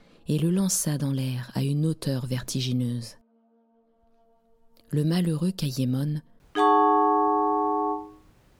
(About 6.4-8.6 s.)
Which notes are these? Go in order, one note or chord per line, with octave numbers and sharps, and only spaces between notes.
D#4 G#4 F#5 A5 C#6